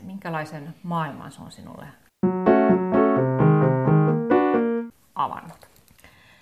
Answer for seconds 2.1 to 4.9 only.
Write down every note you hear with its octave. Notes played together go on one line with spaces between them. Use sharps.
F#3
A3 C#4 F#4 A4
F#3
A3 C#4 F#4 A4
C3
D#3 G#3
C3
D#3 G#3
A#3
D4 F#4 B4
A#3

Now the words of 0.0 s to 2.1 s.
Minkälaisen maailman se on sinulle